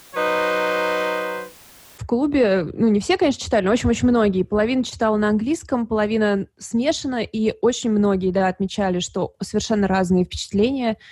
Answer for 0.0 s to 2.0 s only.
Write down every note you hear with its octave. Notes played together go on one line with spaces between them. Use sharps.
F#3 D#4 B4 C5